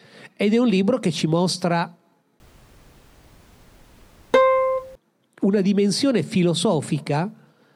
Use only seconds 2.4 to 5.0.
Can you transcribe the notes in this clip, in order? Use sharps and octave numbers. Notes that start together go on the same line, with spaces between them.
C5